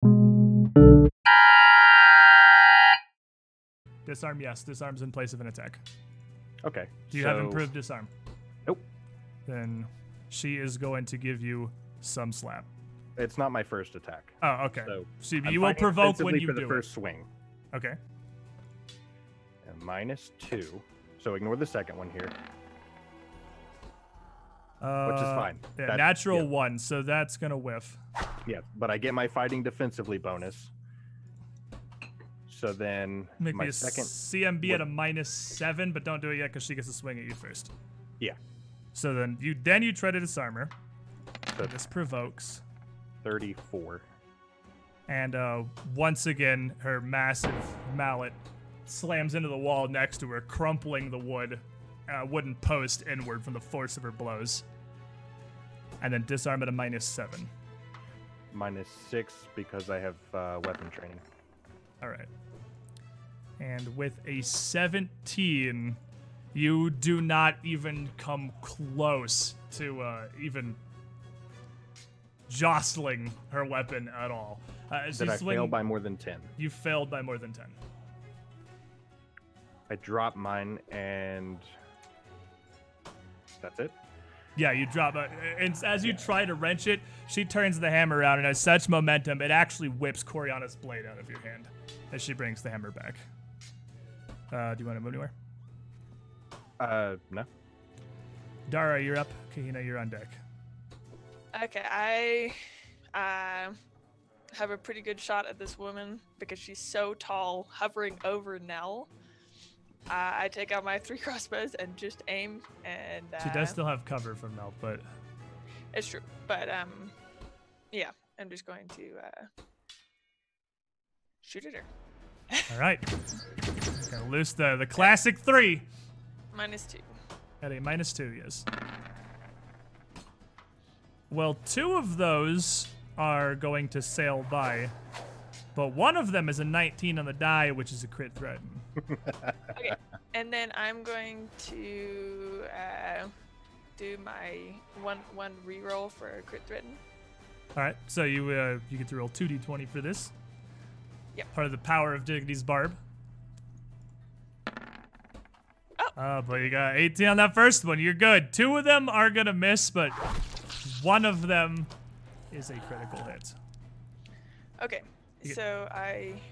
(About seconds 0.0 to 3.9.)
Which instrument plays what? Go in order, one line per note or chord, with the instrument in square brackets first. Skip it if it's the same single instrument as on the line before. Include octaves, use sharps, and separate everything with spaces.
[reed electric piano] B2 G#3
[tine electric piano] B1 A4 [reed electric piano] D3 D4
[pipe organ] G5 G#5 A#5 B5 F6 G6